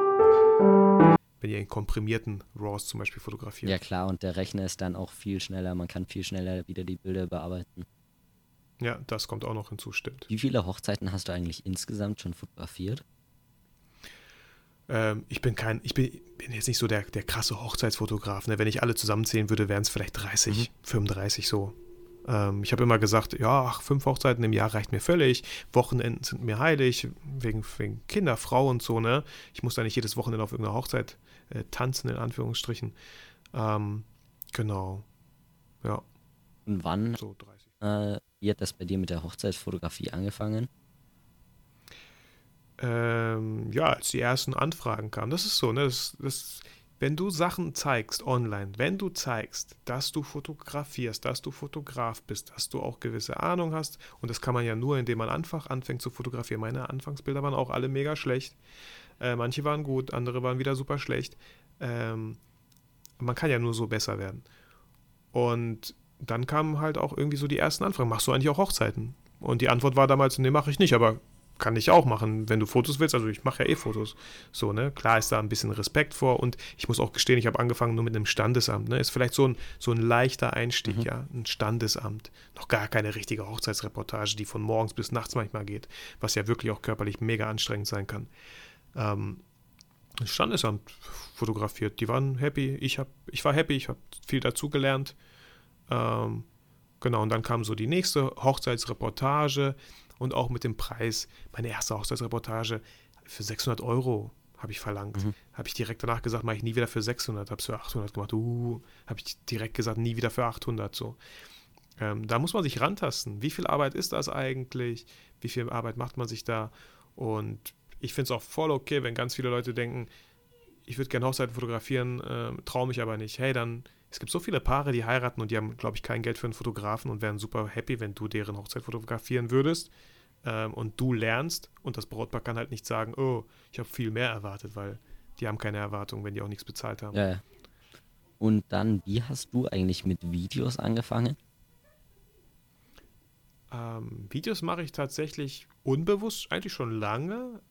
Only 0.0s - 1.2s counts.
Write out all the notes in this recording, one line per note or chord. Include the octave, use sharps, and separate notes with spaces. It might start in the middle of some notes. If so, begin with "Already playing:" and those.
Already playing: G4
A4
G3
E3